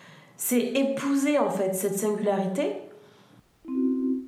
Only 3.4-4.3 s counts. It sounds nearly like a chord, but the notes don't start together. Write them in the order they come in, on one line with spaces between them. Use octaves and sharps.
E4 C4 C#4 F#4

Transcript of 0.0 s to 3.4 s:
C'est épouser en fait cette singularité